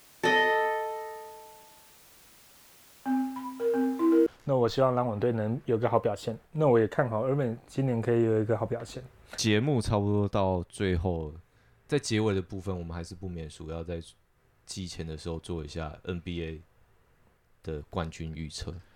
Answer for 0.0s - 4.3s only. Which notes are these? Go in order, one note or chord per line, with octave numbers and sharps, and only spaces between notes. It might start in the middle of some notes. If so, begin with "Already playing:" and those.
A4 D#5
C4
B5
A#4
C4
E4
A#4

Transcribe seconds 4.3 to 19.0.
那我希望篮网队能有个好表现。那我也看好日本今年可以有一个好表现。节目差不多到最后，在结尾的部分，我们还是不免俗要在 季前的时候做一下 NBA 的冠军预测。